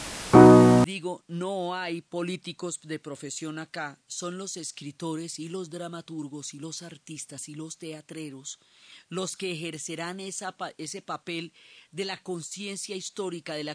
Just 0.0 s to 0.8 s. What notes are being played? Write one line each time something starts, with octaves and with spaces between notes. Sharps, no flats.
B2 F#3 B3 D#4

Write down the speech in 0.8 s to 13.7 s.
digo, no hay políticos de profesión acá, son los escritores y los dramaturgos y los artistas y los teatreros los que ejercerán ese papel de la conciencia histórica, de la